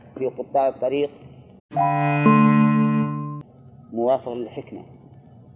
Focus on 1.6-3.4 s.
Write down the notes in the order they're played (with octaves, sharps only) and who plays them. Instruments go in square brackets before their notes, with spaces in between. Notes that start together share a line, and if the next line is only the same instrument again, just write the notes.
[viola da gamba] D3 [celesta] F5 G5 B5
[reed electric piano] A3 [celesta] C6